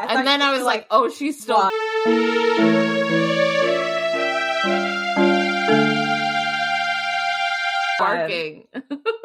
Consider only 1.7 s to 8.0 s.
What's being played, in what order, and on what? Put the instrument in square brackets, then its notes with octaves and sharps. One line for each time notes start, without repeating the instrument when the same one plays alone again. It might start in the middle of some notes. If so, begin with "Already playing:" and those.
Already playing: [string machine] A4
[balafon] A#3 E4 A4 [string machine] A#4
[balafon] E3 A3 E4 [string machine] C#5
[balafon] E3 A3 E4 [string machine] D5
[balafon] C#4 F4 A#4 D5 [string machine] E5
[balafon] C#4 F4 A#4 D5 [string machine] G5
[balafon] G3 C#4 F4 C#5 [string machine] F5
[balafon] G3 C#4 F4 C#5 [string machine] G5
[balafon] D3 A3 D4 A4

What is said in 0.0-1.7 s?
I And then I was like, "Oh, she's still one.